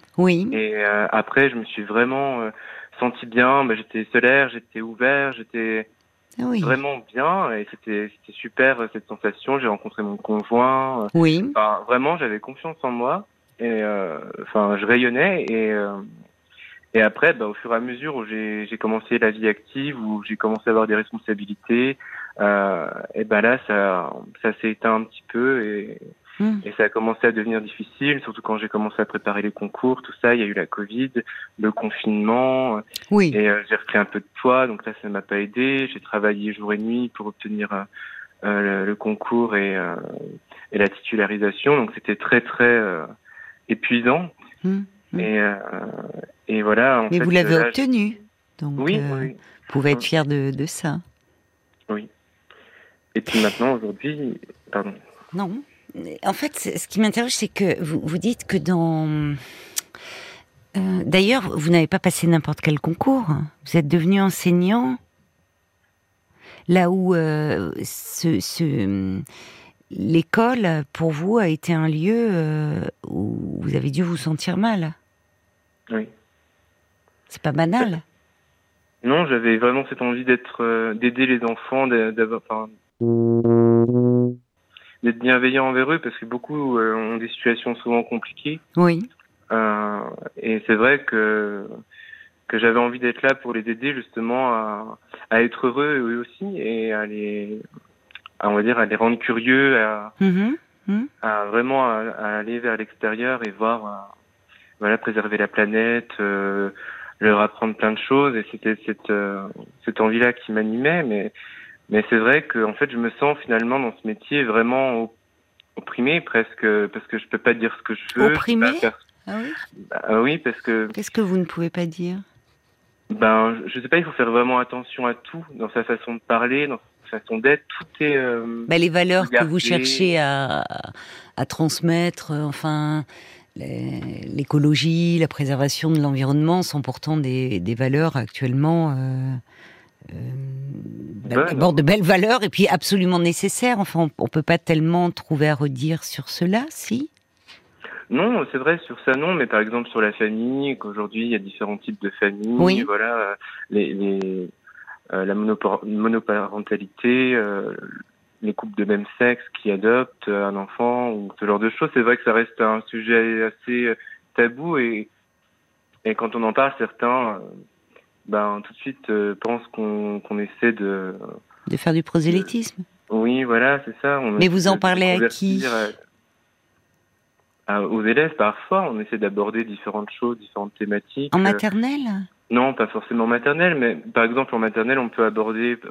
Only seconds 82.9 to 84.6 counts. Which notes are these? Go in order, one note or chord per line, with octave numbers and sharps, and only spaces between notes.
A#2
A#2
B2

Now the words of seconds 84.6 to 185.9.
d'être bienveillant envers eux parce que beaucoup euh, ont des situations souvent compliquées. Oui. Euh, et c'est vrai que que j'avais envie d'être là pour les aider justement à, à être heureux eux aussi et à les à, on va dire à les rendre curieux à, mm-hmm. Mm-hmm. à vraiment à, aller vers l'extérieur et voir euh, voilà préserver la planète euh, leur apprendre plein de choses et c'était cette cette envie là qui m'animait mais mais c'est vrai que en fait, je me sens finalement dans ce métier vraiment opprimé presque parce que je peux pas dire ce que je veux. Opprimé. Ah oui? Bah, oui, parce que. Qu'est-ce que vous ne pouvez pas dire? Ben, je sais pas. Il faut faire vraiment attention à tout dans sa façon de parler, dans sa façon d'être. Tout est. Euh, bah, les valeurs que vous cherchez à, à transmettre, euh, enfin. L'écologie, la préservation de l'environnement sont pourtant des, des valeurs actuellement euh, euh, d'abord de belles valeurs et puis absolument nécessaires. Enfin, on, peut pas tellement trouver à redire sur cela, si? Non, c'est vrai sur ça non, mais par exemple sur la famille, qu'aujourd'hui il y a différents types de familles, oui. voilà, les, les euh, la monoparentalité, euh, les couples de même sexe qui adoptent un enfant ou ce genre de choses, c'est vrai que ça reste un sujet assez tabou et et quand on en parle, certains ben, tout de suite euh, pense qu'on essaie de... De faire du prosélytisme Oui, voilà, c'est ça. Mais vous en parlez à qui Aux élèves, parfois, on essaie d'aborder différentes choses, différentes thématiques. En maternelle Non, pas forcément en maternelle, mais par exemple, en maternelle, on peut aborder